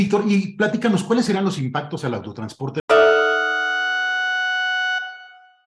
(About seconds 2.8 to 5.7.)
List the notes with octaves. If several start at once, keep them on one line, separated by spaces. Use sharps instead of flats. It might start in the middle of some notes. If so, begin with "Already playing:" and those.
D#4 A4 D5 E5 F#5 D#6 F6